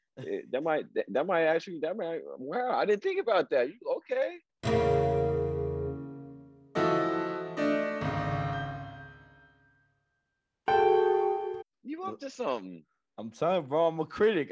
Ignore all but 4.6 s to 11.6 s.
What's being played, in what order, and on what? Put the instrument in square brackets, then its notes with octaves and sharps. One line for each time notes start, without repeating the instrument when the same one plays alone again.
[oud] E2 C#3 A#3
[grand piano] E3 F3 E4 F#4 A4 D#5
A3 D4 D#5
G#1 C#2
G6
[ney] F#4 [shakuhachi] G#4 [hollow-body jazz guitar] A4 [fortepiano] G5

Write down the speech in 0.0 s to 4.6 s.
it- that might that, that might actually that might wow, I didn't think about that. You okay?